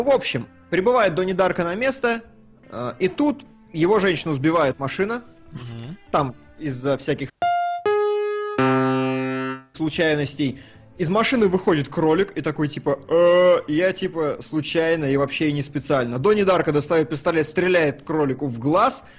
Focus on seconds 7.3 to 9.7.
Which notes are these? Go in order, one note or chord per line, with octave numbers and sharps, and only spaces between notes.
F5
G#4
C3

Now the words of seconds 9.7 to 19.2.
случайностей. Из машины выходит кролик и такой типа, «Э, я типа случайно и вообще и не специально. Донни Дарка достает пистолет, стреляет кролику в глаз,